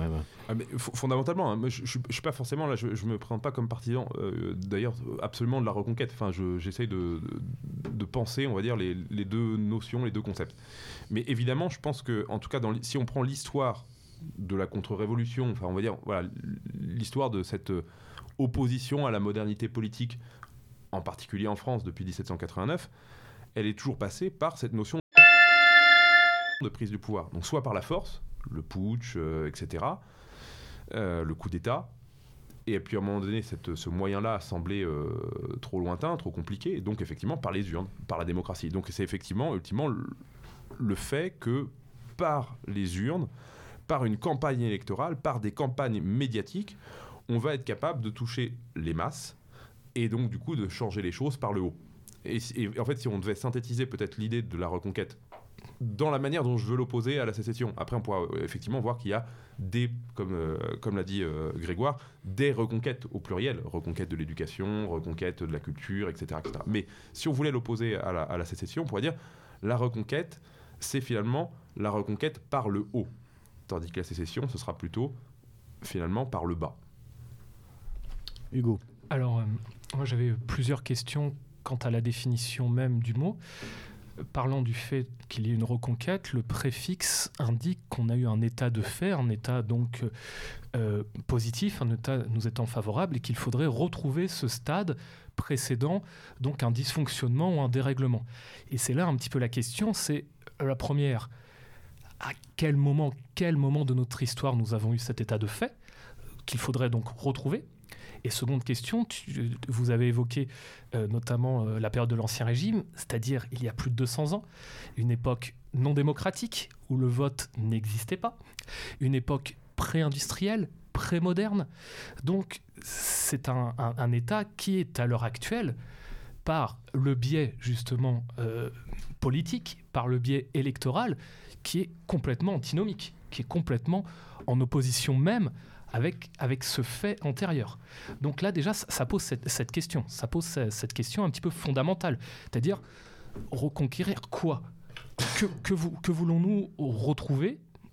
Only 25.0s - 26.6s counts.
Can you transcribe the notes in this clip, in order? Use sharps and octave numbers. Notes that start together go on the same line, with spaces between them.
F5 A6 E7